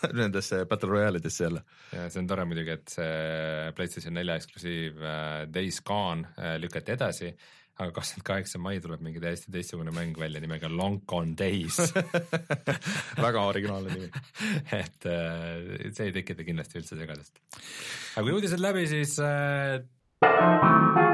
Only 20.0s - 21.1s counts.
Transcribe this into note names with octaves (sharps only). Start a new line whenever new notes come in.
A4 A#4 C5 D5 E5 F#5
F3 D#4 E5
D#3 E3 F#3 A3 C4
F4 F#4 G#4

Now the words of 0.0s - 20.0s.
nendesse Battle Royale idesse jälle. ja see on tore muidugi, et see PlayStation nelja eksklusiiv Days Gone lükati edasi aga kakskümmend kaheksa mai tuleb mingi täiesti teistsugune mäng välja nimega Long Gone Days väga originaalne nimi et äh, see ei tekita kindlasti üldse segadust. aga kui uudised läbi, siis äh,